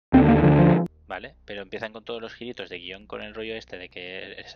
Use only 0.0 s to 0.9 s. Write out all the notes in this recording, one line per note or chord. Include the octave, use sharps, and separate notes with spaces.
D#2 D3 C4
A#3
D2 D3 F3
F3